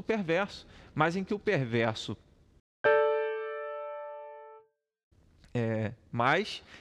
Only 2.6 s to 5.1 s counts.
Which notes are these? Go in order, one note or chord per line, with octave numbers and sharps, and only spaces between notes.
A4 D5 G6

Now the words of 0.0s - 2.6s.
do perverso, mas em que o perverso